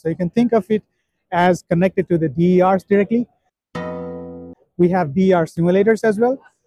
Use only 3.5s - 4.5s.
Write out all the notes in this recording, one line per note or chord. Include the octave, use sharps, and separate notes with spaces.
F2 B3 A4 D#5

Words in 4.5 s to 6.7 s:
We have DER simulators as well.